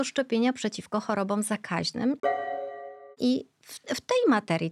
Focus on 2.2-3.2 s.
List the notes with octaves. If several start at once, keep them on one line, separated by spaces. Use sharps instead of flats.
G#4 C#5 F5 F#5